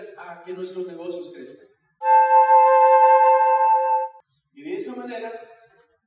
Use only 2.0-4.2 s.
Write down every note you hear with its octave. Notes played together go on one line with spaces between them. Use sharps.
C5 A5